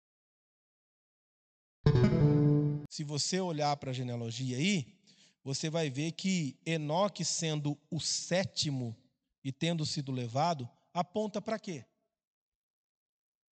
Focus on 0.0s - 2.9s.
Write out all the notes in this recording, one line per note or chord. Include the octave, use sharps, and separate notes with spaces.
D3
B2
G#3
E3
D3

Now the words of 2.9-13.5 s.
se você olhar para a genealogia aí, você vai ver que Enoque, sendo o sétimo e tendo sido levado, aponta para quê?